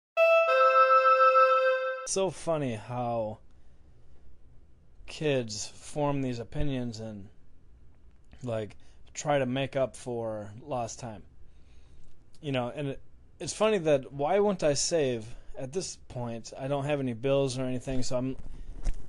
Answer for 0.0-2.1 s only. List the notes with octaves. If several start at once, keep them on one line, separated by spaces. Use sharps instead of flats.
E5
C5 E6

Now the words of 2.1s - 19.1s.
so funny how kids form these opinions and like try to make up for lost time. You know, and it, it's funny that why wouldn't I save at this point? I don't have any bills or anything, so I'm.